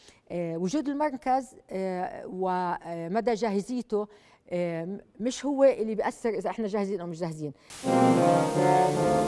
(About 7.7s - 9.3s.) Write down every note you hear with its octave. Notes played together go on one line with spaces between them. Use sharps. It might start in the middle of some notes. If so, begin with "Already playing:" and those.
B2 F3 G3 G#3 A#3 C4
C#2 D#3 F3
D3 F3 F#3
G#1 D2 G#2 F3